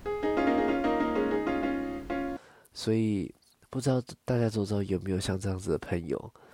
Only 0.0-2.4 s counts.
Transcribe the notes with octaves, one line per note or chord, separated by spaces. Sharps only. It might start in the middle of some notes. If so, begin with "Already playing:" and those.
G#4
D#4 G#4
C#4 F4
A#3 D#4
D#4 G#4
C#4 F4
A#3 D#4
A#3 D#4
G#3 C#4
D#4 G#4
C#4 F4
C#4 F4
C#4 F4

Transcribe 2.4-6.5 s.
所以不知道大家周遭有没有像这样子的朋友？